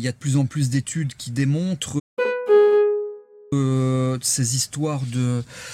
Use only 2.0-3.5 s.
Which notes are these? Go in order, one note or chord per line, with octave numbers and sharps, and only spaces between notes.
B4
G#4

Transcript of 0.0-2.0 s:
il y a de plus en plus d'études qui démontrent